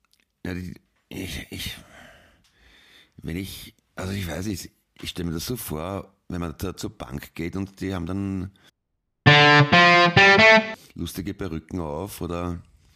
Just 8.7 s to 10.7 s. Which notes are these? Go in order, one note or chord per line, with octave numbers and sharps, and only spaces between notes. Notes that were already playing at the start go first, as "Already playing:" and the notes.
D3
F3
G3
A3